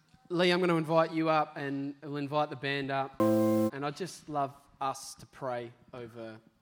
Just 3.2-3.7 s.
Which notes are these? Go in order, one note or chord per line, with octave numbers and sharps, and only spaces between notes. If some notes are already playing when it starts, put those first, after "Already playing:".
Already playing: A2 C5 C6